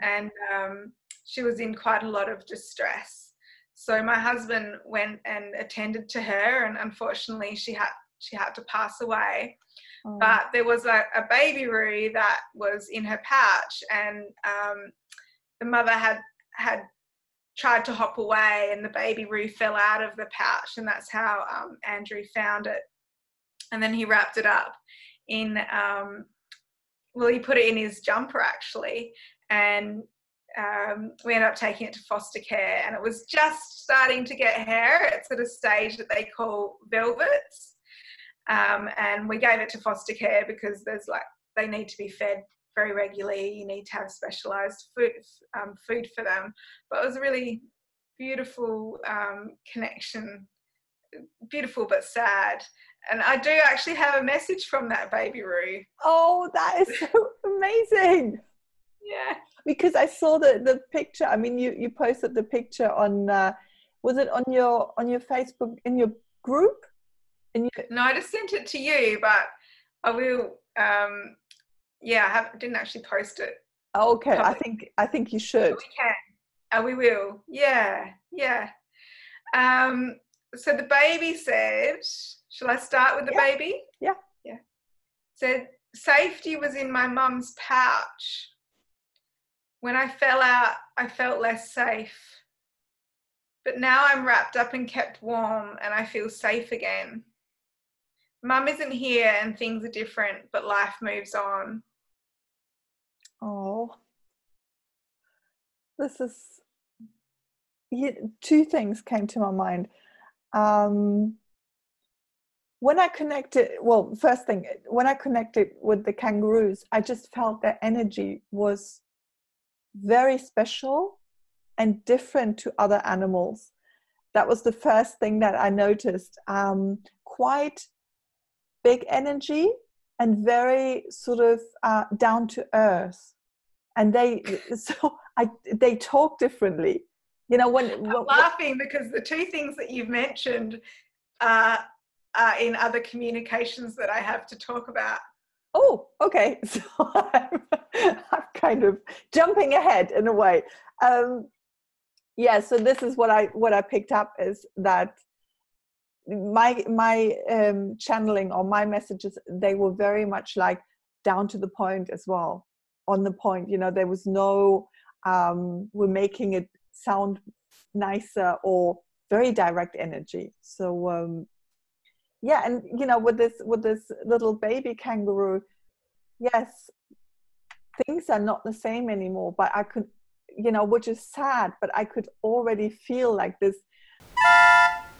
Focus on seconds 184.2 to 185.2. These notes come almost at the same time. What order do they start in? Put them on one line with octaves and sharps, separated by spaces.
B5 A5 F5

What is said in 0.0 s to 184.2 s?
and um, she was in quite a lot of distress. So my husband went and attended to her, and unfortunately, she had she had to pass away. Oh. But there was a, a baby roo that was in her pouch, and um, the mother had had tried to hop away and the baby roo fell out of the pouch and that's how um, andrew found it and then he wrapped it up in um, well he put it in his jumper actually and um, we ended up taking it to foster care and it was just starting to get hair it's at a stage that they call velvets um, and we gave it to foster care because there's like they need to be fed very regularly. You need to have specialized food, um, food for them. But it was a really beautiful um, connection. Beautiful but sad and I do actually have a message from that baby Roo. Oh, that is so amazing. Yeah. Because I saw the the picture. I mean, you you posted the picture on. Uh, was it on your on your Facebook in your group? In your... No, I just sent it to you, but I will. Um, yeah, I have, didn't actually post it. Oh, okay, I think I think you should. We can. Oh, we will. Yeah, yeah. Um, so the baby said Shall I start with the yeah. baby? Yeah. Yeah. So safety was in my mum's pouch. When I fell out, I felt less safe. But now I'm wrapped up and kept warm and I feel safe again. Mum isn't here and things are different, but life moves on. Oh. This is yeah, two things came to my mind. Um, when I connected, well, first thing, when I connected with the kangaroos, I just felt their energy was very special and different to other animals. That was the first thing that I noticed. Um, quite big energy and very sort of uh, down to earth. And they, so I, they talk differently. You know, when, I'm laughing because the two things that you've mentioned are uh, in other communications that I have to talk about. Oh, okay. So I'm, I'm kind of jumping ahead in a way. Um, yeah. So this is what I what I picked up is that my my um, channeling or my messages they were very much like down to the point as well on the point you know there was no um, we're making it sound nicer or very direct energy so um, yeah and you know with this with this little baby kangaroo yes things are not the same anymore but i could you know which is sad but i could already feel like this